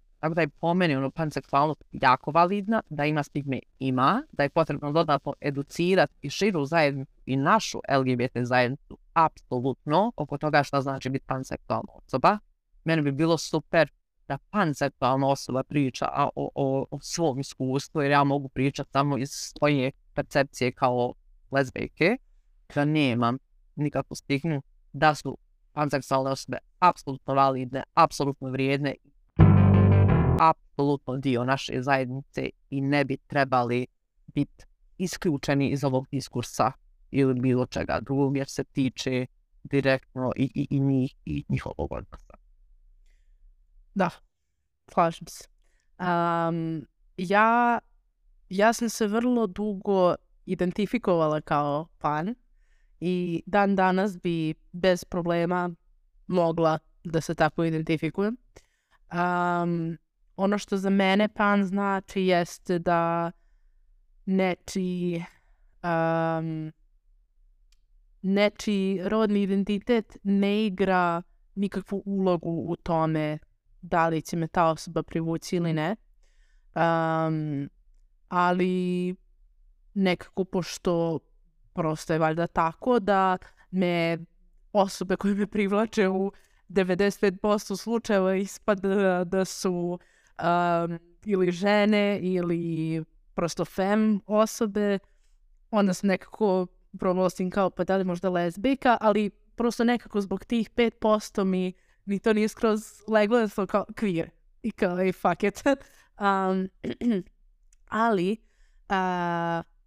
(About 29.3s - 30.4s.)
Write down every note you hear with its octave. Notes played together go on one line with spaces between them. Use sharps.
G1 G2 D3 E3
F3
F3
G3
E1 D2 C3 E3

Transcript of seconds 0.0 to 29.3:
Tako da je po meni ono, panseksualnost jako validna, da ima stigme ima, da je potrebno dodatno educirati i širu zajednicu i našu LGBT zajednicu apsolutno oko toga šta znači biti panseksualna osoba. Meni bi bilo super da panseksualna osoba priča o, o, o svom iskustvu, jer ja mogu pričati samo iz svoje percepcije kao lezbejke, da nemam nikakvu stignu, da su panseksualne osobe apsolutno validne, apsolutno vrijedne,